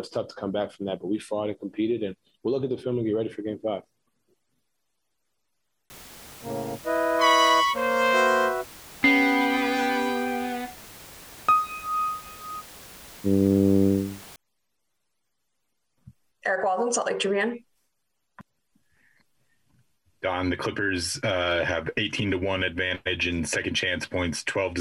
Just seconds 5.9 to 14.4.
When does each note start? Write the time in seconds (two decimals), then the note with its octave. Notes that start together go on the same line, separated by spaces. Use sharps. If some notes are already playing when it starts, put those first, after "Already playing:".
6.43 A2 C#3 A#3
6.86 E4 B4 D#5
7.20 B5 C#6
7.75 A#3 C5 C#5
8.13 F#4 B4 E5
9.04 B3 C#4 G4 G5 C7
11.49 D#6
13.25 G2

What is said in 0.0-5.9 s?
it's tough to come back from that. But we fought and competed, and we'll look at the film and get ready for game five.